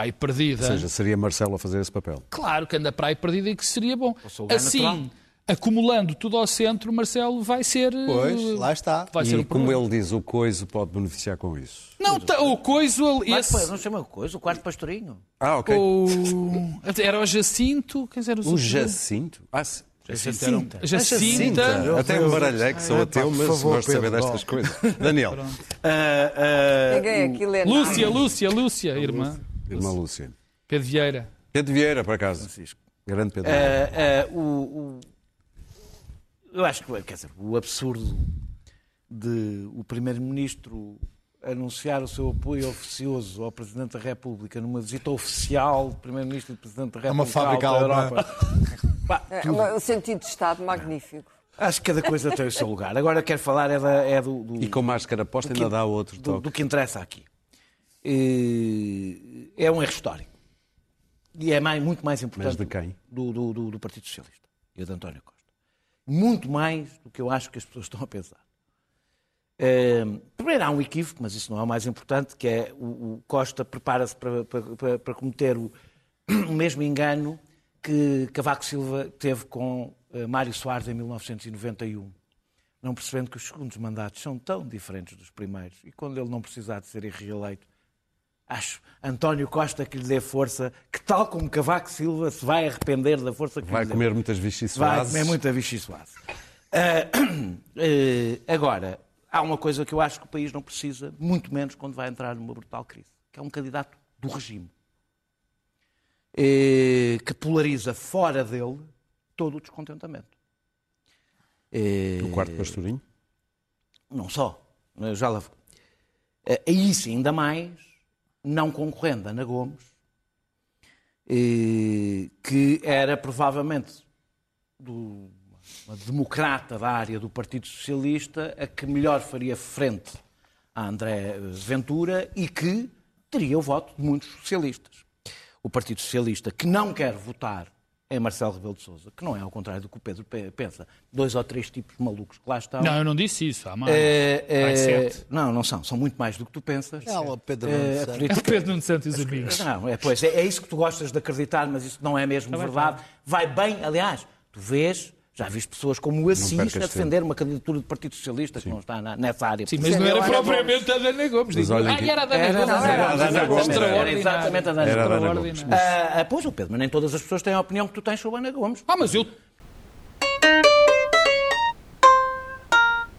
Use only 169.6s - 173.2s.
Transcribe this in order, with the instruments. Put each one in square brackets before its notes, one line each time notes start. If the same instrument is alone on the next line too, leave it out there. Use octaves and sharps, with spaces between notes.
[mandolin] C#5
D#4
D5
C5
E5
C#5
A#5
[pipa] C5
A#4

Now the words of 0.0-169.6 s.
aí perdida. Ou seja, seria Marcelo a fazer esse papel. Claro que anda para aí perdida e que seria bom. Assim, natural. acumulando tudo ao centro, Marcelo vai ser... eh, Pois, lá está. Vai ser E um como problema. ele diz, o coiso pode beneficiar com isso. Não, tá- o coiso... ali- Mas, Esse, não chama coisa, o quarto pastorinho. Ah, ok. o, era o Jacinto... Quer dizer, O Jacinto? Ah, sim. Jacinta. Jacinta... Até me baralhei que sou Ah, ateu, mas favor, gosto de saber destas coisas. Daniel, lê nada. Lúcia, Lúcia, Lúcia, irmã. irmã Lúcia. Pedro Vieira. Pedro Vieira, por acaso. Grande Pedro Ah, Vieira. ah, o, o- eu acho que, quer dizer, o absurdo de o Primeiro-Ministro anunciar o seu apoio oficioso ao Presidente da República numa visita oficial do Primeiro-Ministro e Presidente da É uma República fábrica à. Europa. Pá, É, o sentido de Estado magnífico. Acho que cada coisa tem o seu lugar. Agora quero falar é, da- é do, do- E com máscara posta ainda que- dá outro do, toque. do que interessa aqui. Eh, É um erro histórico. E é mais- muito mais importante Mas de quem? Do, do- do- do Partido Socialista e de António Costa. Muito mais do que eu acho que as pessoas estão a pensar. Eh, primeiro há um equívoco, mas isso não é o mais importante, que é o, o Costa prepara-se para, para- para- para cometer o, o mesmo engano que Cavaco Silva teve com eh, Mário Soares em 1991 não percebendo que os segundos mandatos são tão diferentes dos primeiros e quando ele não precisar de ser reeleito, acho António Costa que lhe dê força, que tal como Cavaco Silva se vai arrepender da força que Vai lhe deu. comer muitas Vai vichiçoases. comer muita vichiçoase. Ah, eh, agora, há uma coisa que eu acho que o país não precisa, muito menos quando vai entrar numa brutal crise, que é um candidato do regime, eh, que polariza fora dele todo o descontentamento. Eh, O quarto pastorinho? não só, já lá vou. Eh, Aí sim, ainda mais, não concorrendo a Ana Gomes, eh, que era provavelmente do- uma democrata da área do Partido Socialista, a que melhor faria frente a André Ventura e que teria o voto de muitos socialistas. O Partido Socialista, que não quer votar em Marcelo Rebelo de Sousa, que não é ao contrário do que o Pedro pe- pensa, dois ou três tipos malucos que lá estão. Não, eu não disse isso. Há mais. É, é, Há sete. não, não são. São muito mais do que tu pensas. É o Pedro É, Nuno a Santos. É o política- Pedro Nuno Santos e os amigos. Não, é, pois, é, é isso que tu gostas de acreditar, mas isso não é mesmo Tá bem, verdade. Vai bem, aliás, tu vês, já viste pessoas como o Assis a defender uma candidatura do Partido Socialista que não está na- nessa área. Sim, mas não era propriamente a Dana Gomes. Mas digo. olha Ah, era a Dana Era Gomes. a Dana era Gomes, era a Dana Gomes, era exatamente a Dana Dana. Gomes. Ah, pois, o Pedro, mas nem todas as pessoas têm a opinião que tu tens sobre a Ana Gomes. Ah, mas eu... O